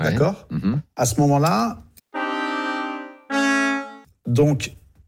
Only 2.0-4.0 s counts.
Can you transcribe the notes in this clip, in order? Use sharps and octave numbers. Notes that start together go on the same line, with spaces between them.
C4 D4 D#4 G4
A3 C#4